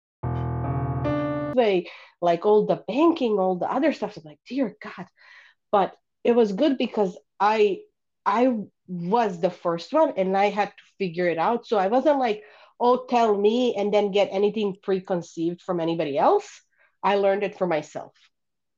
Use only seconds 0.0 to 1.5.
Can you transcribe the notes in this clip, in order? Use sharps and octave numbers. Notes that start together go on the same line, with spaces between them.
E1
C#3
D4